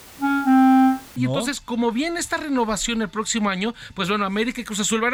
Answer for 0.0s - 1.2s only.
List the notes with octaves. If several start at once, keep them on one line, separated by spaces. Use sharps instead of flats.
C#4
C4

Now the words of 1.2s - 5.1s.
Y No. entonces, como viene esta renovación el próximo año, pues bueno, América y Cruz Azul van